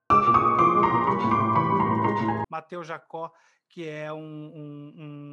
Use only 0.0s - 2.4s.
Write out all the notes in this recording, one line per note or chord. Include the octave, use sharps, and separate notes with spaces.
G#3 D6 E6
A#2
C#6 D#6
A#2
F3 C6 D6
G#3
A#5 C6
A#2
G3 B5 C#6
A2
C6 D6
A2
E3 B5 C#6
G3
A#5 C6
A2
G#3 A#5 C6
A2
G#5 A#5